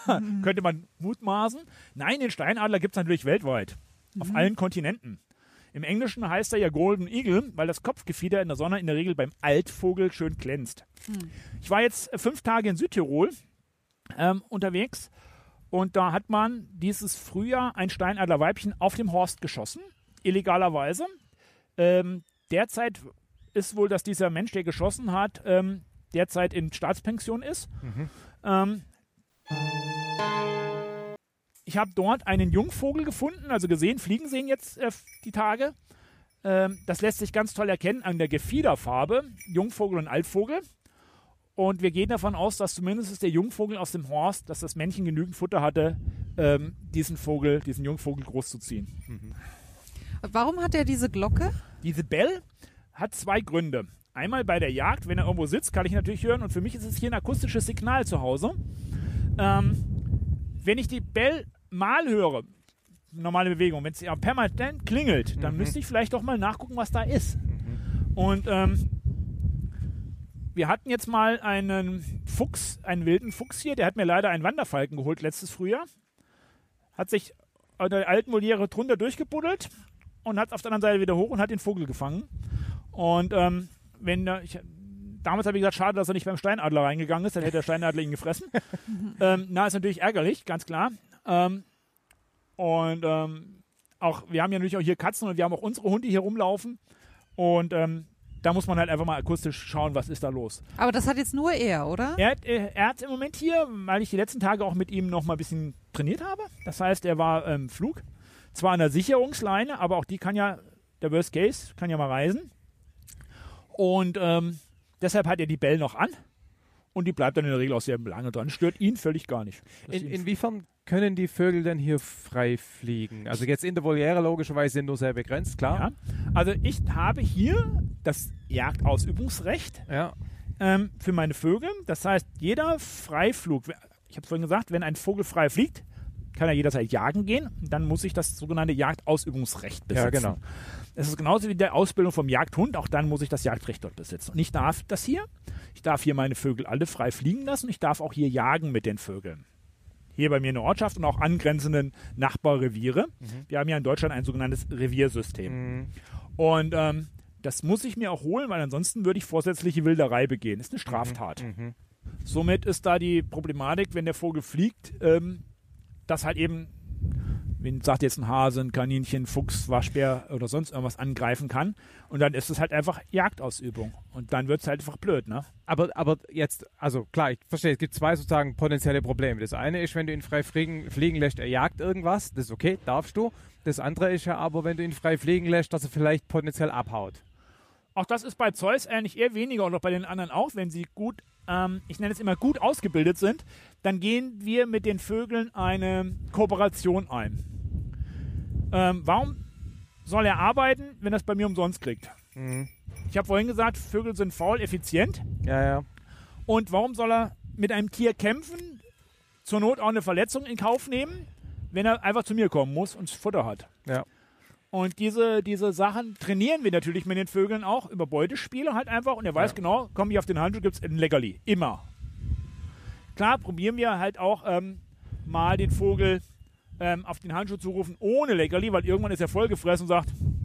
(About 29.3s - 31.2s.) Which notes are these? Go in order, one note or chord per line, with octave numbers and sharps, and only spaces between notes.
D3 D#3 A5
G#3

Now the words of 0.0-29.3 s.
Könnte man mutmaßen. Nein, den Steinadler gibt es natürlich weltweit. Auf allen Kontinenten. Im Englischen heißt er ja Golden Eagle, weil das Kopfgefieder in der Sonne in der Regel beim Altvogel schön glänzt. Ich war jetzt äh, fünf Tage in Südtirol ähm, unterwegs und da hat man dieses Frühjahr ein Steinadlerweibchen auf dem Horst geschossen, illegalerweise. Ähm, derzeit ist wohl, dass dieser Mensch, der geschossen hat, ähm, derzeit in Staatspension ist. Ähm,